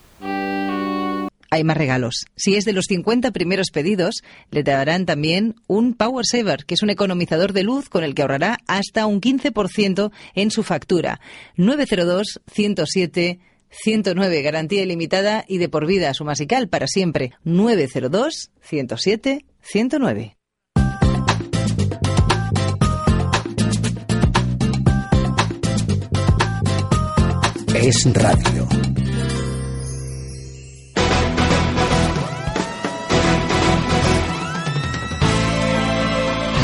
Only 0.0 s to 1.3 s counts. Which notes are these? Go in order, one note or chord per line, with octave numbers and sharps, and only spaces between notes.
G2 G4
F#4